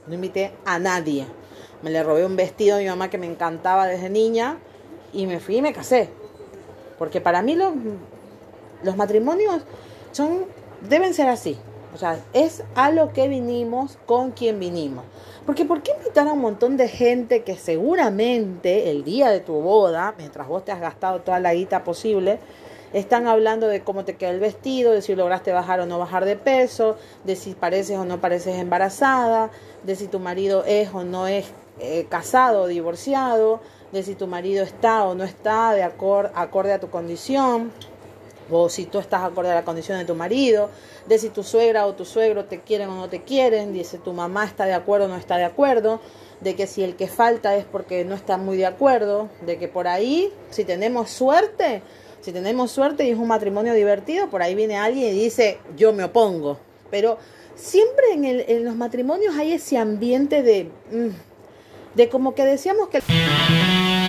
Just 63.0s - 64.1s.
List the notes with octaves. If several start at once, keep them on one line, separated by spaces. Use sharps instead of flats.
E3
D3
E3
E3
F#3